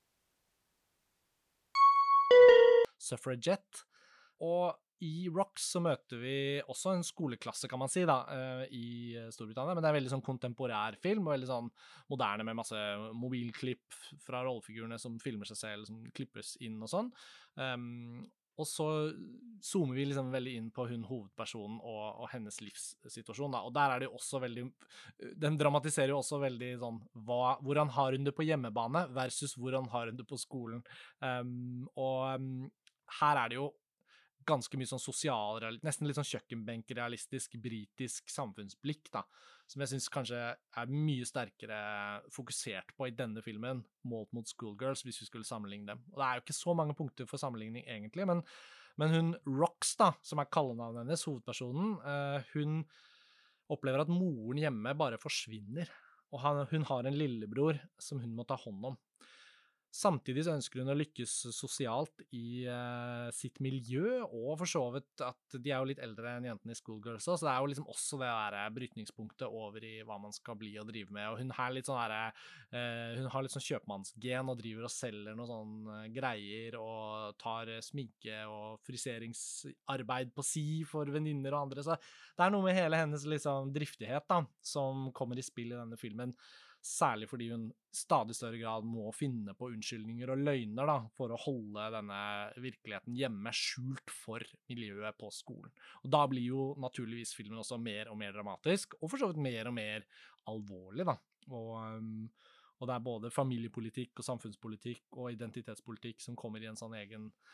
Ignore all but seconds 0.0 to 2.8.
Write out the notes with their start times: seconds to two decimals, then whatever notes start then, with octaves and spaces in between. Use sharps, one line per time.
1.75 C#6
2.31 B4
2.48 A#4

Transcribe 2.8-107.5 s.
Suffragette. Og i Rocks så møter vi også en skoleklasse, kan man si, da, eh, i Storbritannia. Men det er en veldig sånn kontemporær film, og veldig sånn moderne med masse mobilklipp fra rollefigurene som filmer seg selv, som klippes inn og sånn. Um, og så zoomer vi liksom veldig inn på hun hovedpersonen og, og, hennes livssituasjon. Da. Og der er det jo også veldig Den dramatiserer jo også veldig sånn hva, Hvordan har hun det på hjemmebane versus hvordan har hun det på skolen? Um, og um, her er det jo ganske mye sånn sosial, nesten litt sånn kjøkkenbenkrealistisk britisk samfunnsblikk, da, som jeg syns kanskje er mye sterkere fokusert på i denne filmen, målt mot Schoolgirls, hvis vi skulle sammenligne dem. Og det er jo ikke så mange punkter for sammenligning, egentlig, men, men hun Rox, da, som er kallenavnet hennes, hovedpersonen, uh, hun opplever at moren hjemme bare forsvinner, og han, hun har en lillebror som hun må ta hånd om. Samtidig så ønsker hun å lykkes sosialt i uh, sitt miljø, og for så vidt at de er jo litt eldre enn jentene i Schoolgirls òg, så det er jo liksom også det der brytningspunktet over i hva man skal bli og drive med. Og hun, er litt sånn der, uh, hun har litt sånn kjøpmannsgen og driver og selger noen sånn uh, greier og tar sminke og friseringsarbeid på si for venninner og andre, så det er noe med hele hennes liksom driftighet da, som kommer i spill i denne filmen. Særlig fordi hun stadig større grad må finne på unnskyldninger og løgner da, for å holde denne virkeligheten hjemme, skjult for miljøet på skolen. Og Da blir jo naturligvis filmen også mer og mer dramatisk, og for så vidt mer og mer alvorlig. da. Og, um, og det er både familiepolitikk og samfunnspolitikk og identitetspolitikk som kommer i en sånn egen